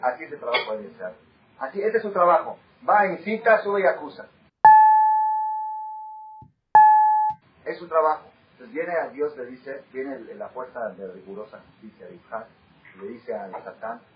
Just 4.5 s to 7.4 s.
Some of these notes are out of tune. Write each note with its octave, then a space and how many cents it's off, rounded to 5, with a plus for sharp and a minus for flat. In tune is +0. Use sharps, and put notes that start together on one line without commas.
A5 -30
A5 -45